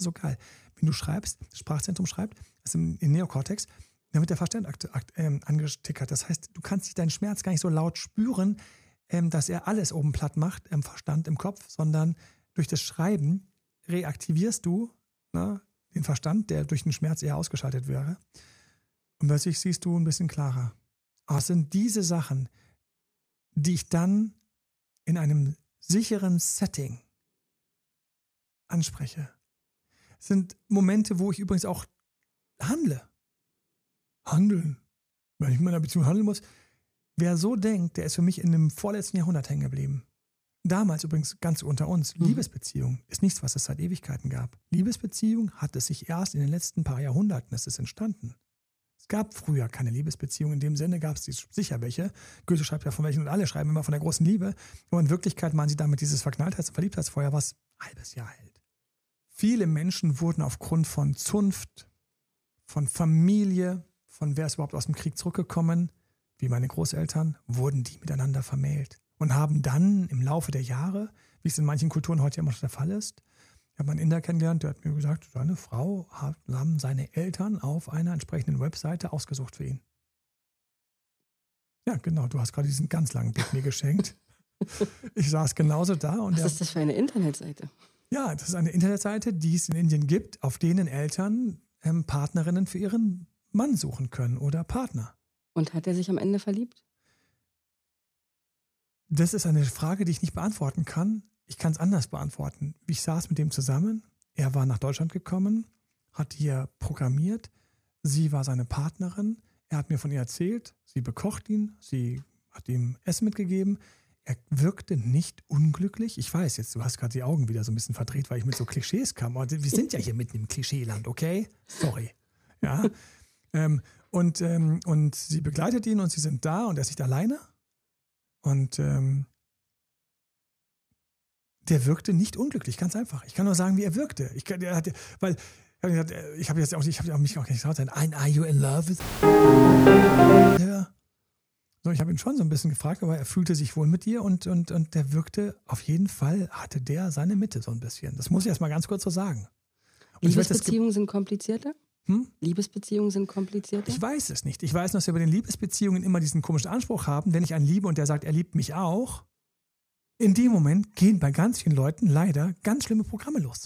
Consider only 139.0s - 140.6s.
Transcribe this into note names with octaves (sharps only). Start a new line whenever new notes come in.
D#3 G#4
C3
F2
G3 G4
C3
F4
G3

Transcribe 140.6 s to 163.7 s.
her? So, ich habe ihn schon so ein bisschen gefragt, aber er fühlte sich wohl mit dir und, und, und der wirkte, auf jeden Fall hatte der seine Mitte so ein bisschen. Das muss ich erst mal ganz kurz so sagen. Und Liebesbeziehungen sind komplizierter? Hm? Liebesbeziehungen sind komplizierter? Ich weiß es nicht. Ich weiß, dass wir bei den Liebesbeziehungen immer diesen komischen Anspruch haben, wenn ich einen liebe und der sagt, er liebt mich auch, in dem Moment gehen bei ganz vielen Leuten leider ganz schlimme Programme los.